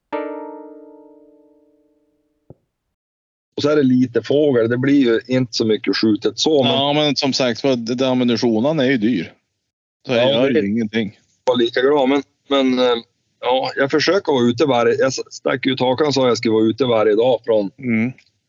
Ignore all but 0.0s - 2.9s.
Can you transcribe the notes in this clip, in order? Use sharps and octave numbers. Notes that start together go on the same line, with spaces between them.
D4 D#4 A4 A#4 D5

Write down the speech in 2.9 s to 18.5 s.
Och så är det lite fågel. Det blir ju inte så mycket skjutet så, men ja, men som sagt ammunitionen är ju dyr. Så jag Ja, gör ju ingenting. det var lika bra. Men, men eh, ja, jag försöker vara ute varje... Jag stack ut hakan och sa att jag skulle vara ute varje dag från Mm.